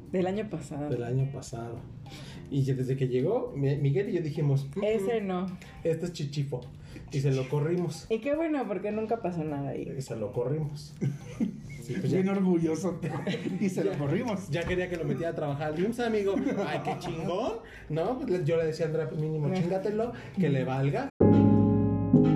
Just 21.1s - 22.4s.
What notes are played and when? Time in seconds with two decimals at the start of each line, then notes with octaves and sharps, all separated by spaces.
21.20 A#1 G#2 E3 G#3 C#4 G#4
22.13 D#3 G#3 C4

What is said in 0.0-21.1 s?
Del año pasado. Del año pasado. Y desde que llegó, Mi- Miguel y yo dijimos, "Mm, Ese no. este es chichifo. Y se lo corrimos. Y qué bueno, porque nunca pasó nada ahí. Y se lo corrimos. Sí, pues ya, Bien orgulloso. y se lo corrimos. ya quería que lo metiera a trabajar al IMSS, amigo. Ay, qué chingón. No, pues yo le decía a Andrea, pues mínimo, chingatelo, que le valga.